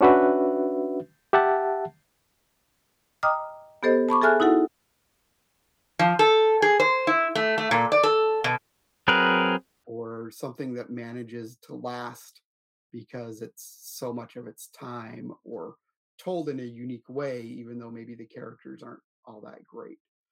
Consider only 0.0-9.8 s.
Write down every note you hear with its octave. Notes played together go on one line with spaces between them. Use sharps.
C#4 D4 F#4 B4 E5
G4 E5 F#5 A5
D#5 G5 A#5 D6 D#6 F6
B3 G4 A4 C5 D#5
A5 B5 C#6 D6
G#4 A4 E5 G#5 F6 F#6
D#4 E4 F#4 A4 F#5
F3
A4
G#4
C5
E4
A3
A3
A#2
D5
A4
B2
F#3 C4 G#4 A#4 B4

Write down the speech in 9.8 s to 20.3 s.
Or something that manages to last because it's so much of its time or told in a unique way, even though maybe the characters aren't all that great.